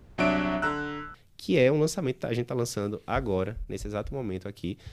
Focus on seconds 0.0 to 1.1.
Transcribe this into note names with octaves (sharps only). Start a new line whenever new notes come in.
C2 F#3 D4 E5 D7
D3 A#5 E6 F#6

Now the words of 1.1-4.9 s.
que é um lançamento que a gente está lançando agora, nesse exato momento aqui.